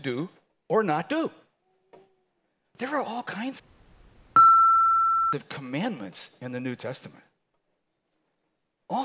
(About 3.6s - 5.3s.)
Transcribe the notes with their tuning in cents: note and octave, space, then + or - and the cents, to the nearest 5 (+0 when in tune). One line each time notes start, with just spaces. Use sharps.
E6 +30